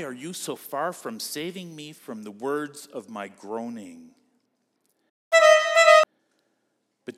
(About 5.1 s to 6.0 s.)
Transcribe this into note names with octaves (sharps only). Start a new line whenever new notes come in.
E5
D#5
E5
D#5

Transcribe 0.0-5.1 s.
are you so far from saving me from the words of my groaning?